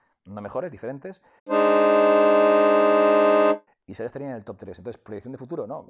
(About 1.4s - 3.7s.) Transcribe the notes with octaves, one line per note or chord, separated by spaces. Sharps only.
G#3 D4 D#4 C5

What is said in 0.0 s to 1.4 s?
no mejores, diferentes,